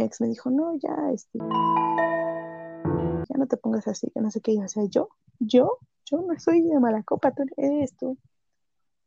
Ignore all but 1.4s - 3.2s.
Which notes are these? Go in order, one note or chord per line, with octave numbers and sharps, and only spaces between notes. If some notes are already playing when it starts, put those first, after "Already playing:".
Already playing: E3 A3 E4
C6
B5
A5
E5
E2 D3 F3